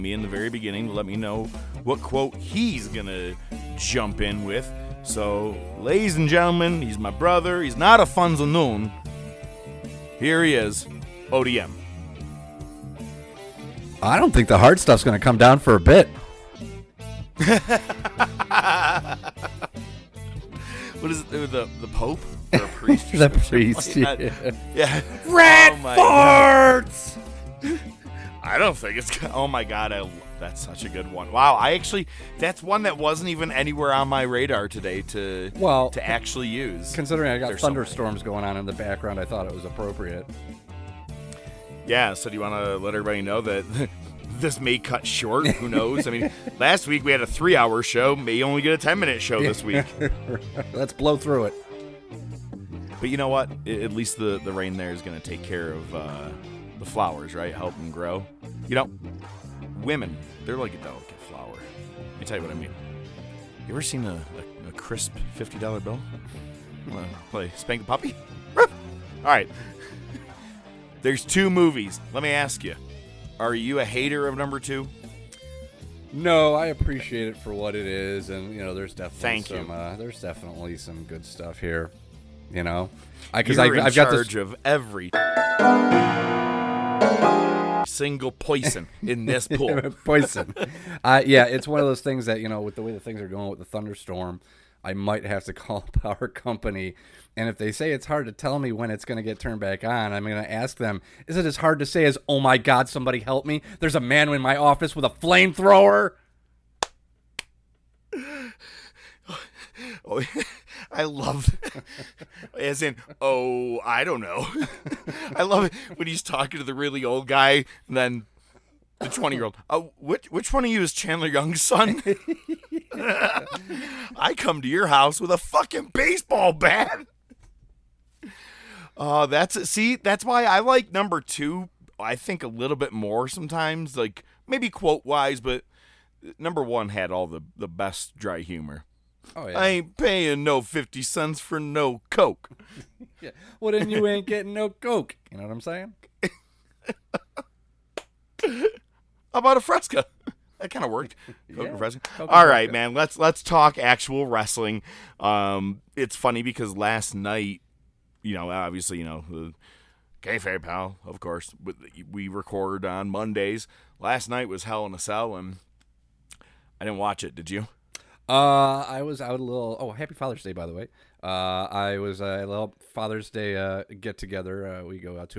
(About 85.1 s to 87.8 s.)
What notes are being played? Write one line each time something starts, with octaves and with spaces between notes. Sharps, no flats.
E5 F#5 G#6 A6
E5 A5
G#3 B3 D4 A#4
G#1 A#2 F3
G#3 A3 A#4 C#5
F3 G#3 D4 G4 G#5 D#6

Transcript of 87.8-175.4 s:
single poison in this pool. poison. uh, yeah, it's one of those things that you know, with the way the things are going with the thunderstorm, I might have to call a power company, and if they say it's hard to tell me when it's going to get turned back on, I'm going to ask them, is it as hard to say as, "Oh my God, somebody help me"? There's a man in my office with a flamethrower. Oh, I love, as in, oh, I don't know. I love it when he's talking to the really old guy, and then the twenty-year-old. Oh, which which one of you is Chandler Young's son? I come to your house with a fucking baseball bat. Oh, that's. See, that's why I like number two. I think a little bit more sometimes, like maybe quote wise, but number one had all the the best dry humor. Oh I ain't paying no 50 cents for no Coke. yeah. Well, then you ain't getting no coke. You know what I'm saying? How about a Fresca? That kind of worked. Coke Yeah, Fresca. Coke All right, Fresca. man. Let's let's talk actual wrestling. Um, it's funny because last night, you know, obviously, you know, the kayfabe pal, of course, but we record on Mondays. Last night was Hell in a Cell, and I didn't watch it. Did you? Uh, I was out a little. Oh, happy Father's Day, by the way. Uh, I was uh, a little Father's Day uh, get together. Uh, we go out to